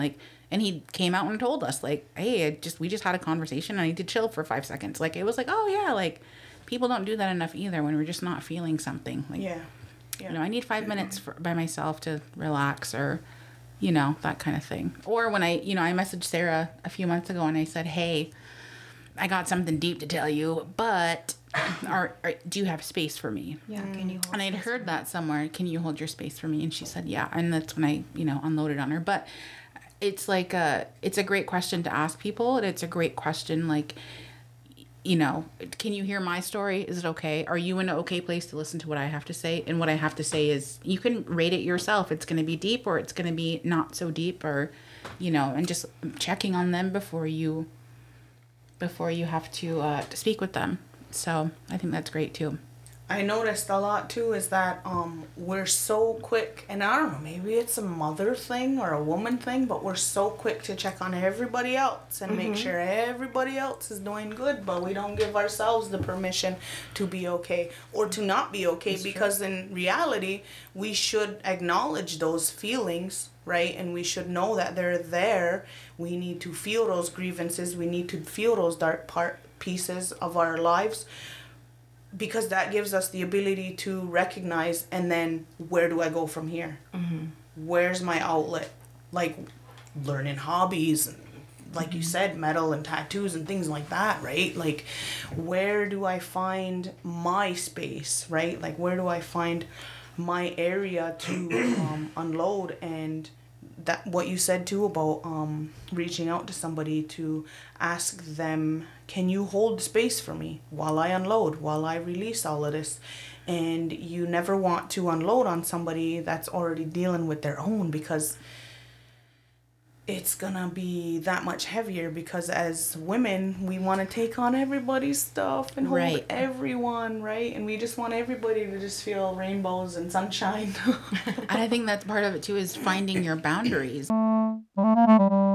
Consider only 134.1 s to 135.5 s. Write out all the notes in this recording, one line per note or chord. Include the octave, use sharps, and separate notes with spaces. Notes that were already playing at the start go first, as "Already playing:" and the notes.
Already playing: A3
G3
A3
A#3
A3
G3
G3